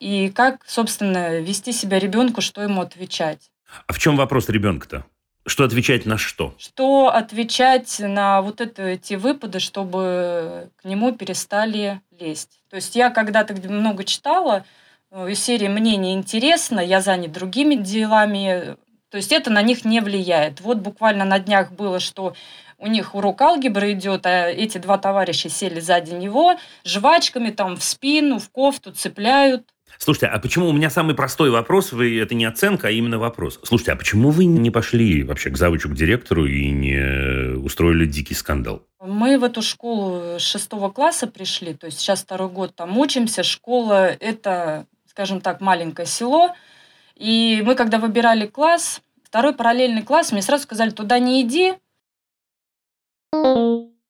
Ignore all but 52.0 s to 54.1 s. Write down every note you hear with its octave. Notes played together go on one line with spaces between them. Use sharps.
D#4
C4
A#3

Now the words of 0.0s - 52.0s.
и как, собственно, вести себя ребенку, что ему отвечать. А в чем вопрос ребенка-то? Что отвечать на что? Что отвечать на вот это, эти выпады, чтобы к нему перестали лезть. То есть я когда-то много читала, Э, из серии «Мне не интересно, я занят другими делами». То есть это на них не влияет. Вот буквально на днях было, что у них урок алгебры идет, а эти два товарища сели сзади него, жвачками там в спину, в кофту цепляют. Слушайте, а почему у меня самый простой вопрос, вы это не оценка, а именно вопрос. Слушайте, а почему вы не пошли вообще к завучу, к директору и не устроили дикий скандал? Мы в эту школу с шестого класса пришли, то есть сейчас второй год там учимся. Школа– это скажем так, маленькое село. И мы, когда выбирали класс, второй параллельный класс, мне сразу сказали, туда не иди,